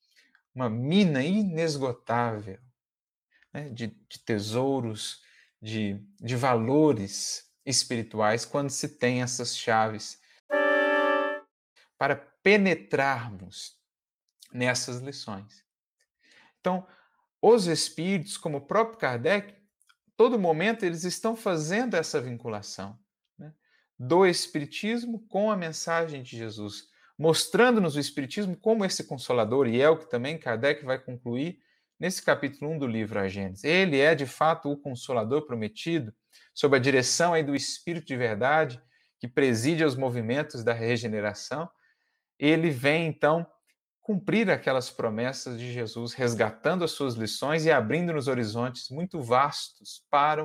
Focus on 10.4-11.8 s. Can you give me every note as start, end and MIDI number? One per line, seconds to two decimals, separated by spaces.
10.52 11.36 61
10.52 11.36 62
10.52 11.36 67
10.52 11.36 69
10.52 11.36 73
10.52 11.36 74